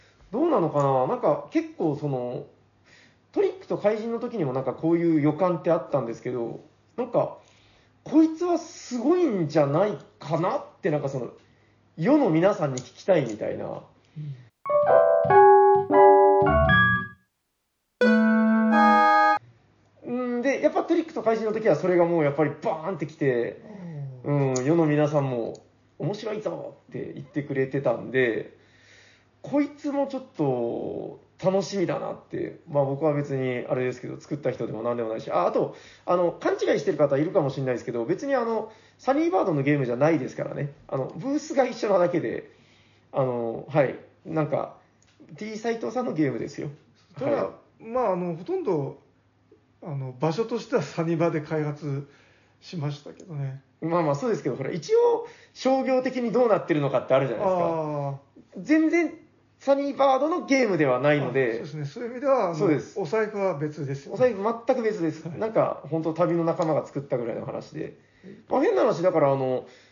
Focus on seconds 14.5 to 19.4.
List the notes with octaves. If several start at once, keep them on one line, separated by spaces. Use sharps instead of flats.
D5 C#6
B4 C5 D5 E5 F#5 G5
G4 F#5 G#5 C#6
D4 G4 D5 F5 G#5 B5
D2 C3 E5 F#5 C#6 F6
F2 A#2 F#3 D6 G#6
A3 B4
D#4 G#5